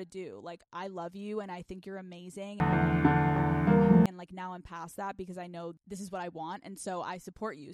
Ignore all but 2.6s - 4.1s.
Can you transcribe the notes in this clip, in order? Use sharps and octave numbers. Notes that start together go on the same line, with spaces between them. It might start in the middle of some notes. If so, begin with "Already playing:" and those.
Already playing: E2 D3 F3 A3
E2
D3
E2
E3 G3 A#3
F3 A3